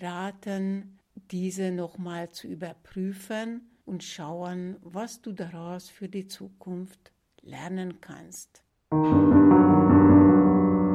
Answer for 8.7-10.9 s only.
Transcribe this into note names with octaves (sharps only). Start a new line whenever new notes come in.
D#3
G2
G2
F#3
D#3
G2
G2
F#3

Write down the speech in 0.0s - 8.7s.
raten, diese nochmal zu überprüfen und schauen, was du daraus für die Zukunft lernen kannst,